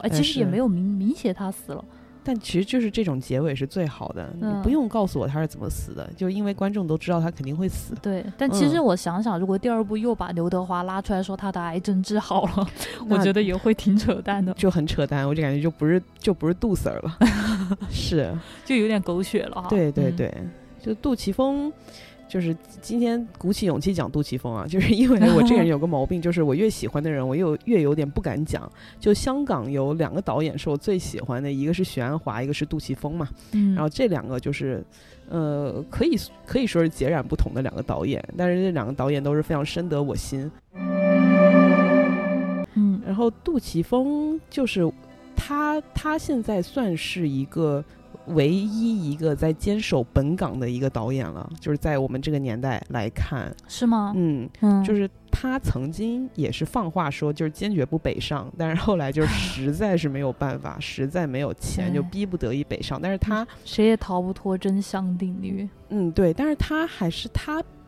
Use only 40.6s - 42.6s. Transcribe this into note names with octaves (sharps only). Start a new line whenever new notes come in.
F#3 G#3 C4 D5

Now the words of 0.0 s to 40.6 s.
哎，其实也没有明明写他死了，但其实就是这种结尾是最好的，你不用告诉我他是怎么死的，就因为观众都知道他肯定会死。对，但其实我想想，如果第二部又把刘德华拉出来说他的癌症治好了，我觉得也会挺扯淡的，就很扯淡，我就感觉就不是就不是杜 Sir 了，是就有点狗血了哈。对对对。就杜琪峰，就是今天鼓起勇气讲杜琪峰啊， 就是因为我这个人有个毛病，就是我越喜欢的人，我又越有点不敢讲。就香港有两个导演是我最喜欢的，一个是许鞍华，一个是杜琪峰嘛。嗯。然后这两个就是，呃，可以可以说是截然不同的两个导演，但是这两个导演都是非常深得我心。